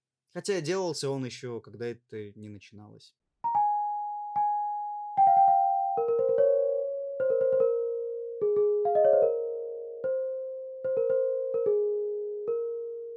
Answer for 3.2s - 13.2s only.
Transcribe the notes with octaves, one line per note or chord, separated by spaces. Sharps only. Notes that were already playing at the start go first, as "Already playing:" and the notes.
A#5
G#5
G#5
G5
F5
G5
F5
A#4
A#4
C5
A#4
C#5
C5
A#4
C5
C5
A#4
G#4
G#4
F5
D#5
C#5
C5
A#4
C5
C5
A#4
C5
A#4
G#4
A#4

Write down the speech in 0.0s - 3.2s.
Хотя делался он еще, когда это не начиналось.